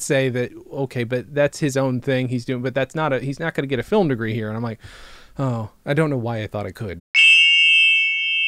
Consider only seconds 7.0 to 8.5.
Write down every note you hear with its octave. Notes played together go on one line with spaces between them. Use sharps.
C#7 E7 F7 G7